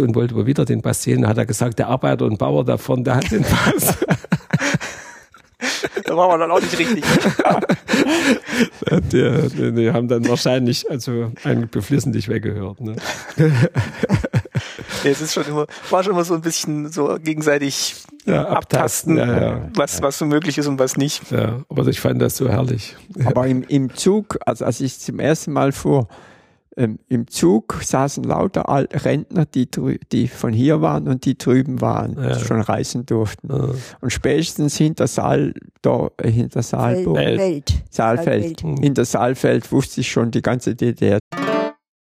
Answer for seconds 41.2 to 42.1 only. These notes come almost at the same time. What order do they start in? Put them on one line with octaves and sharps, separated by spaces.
F3 C#4 G3 A3 D4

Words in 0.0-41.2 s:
und wollte wohl wieder den Pass sehen. Da hat er gesagt, der Arbeiter und Bauer da vorn, der hat den Pass. Da war man dann auch nicht richtig. die, die, die haben dann wahrscheinlich also einen beflissentlich weggehört. Ne? Nee, es ist schon immer, war schon immer so ein bisschen so gegenseitig Ja, abtasten, abtasten, ja, ja. was, was so möglich ist und was nicht. Ja, aber ich fand das so herrlich. Aber im, im Zug, also als ich zum ersten Mal fuhr, ähm, im Zug saßen lauter Al Rentner, die, drü- die von hier waren und die drüben waren, Ja. die schon reisen durften. Ja. Und spätestens hinter Saal, da, äh, hinter Saalburg, Welt. Welt. Saalfeld, Saalfeld. hinter Saalfeld wusste ich schon die ganze DDR,